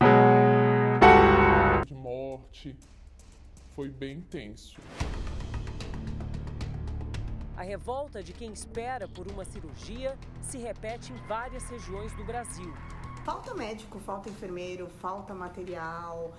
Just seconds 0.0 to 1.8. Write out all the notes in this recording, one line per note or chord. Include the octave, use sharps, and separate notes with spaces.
B2 F#3 G#3
G1 C#2 F#4 G4 A4 F#5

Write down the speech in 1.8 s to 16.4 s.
de morte. Foi bem tenso. A revolta de quem espera por uma cirurgia se repete em várias regiões do Brasil. Falta médico, falta enfermeiro, falta material.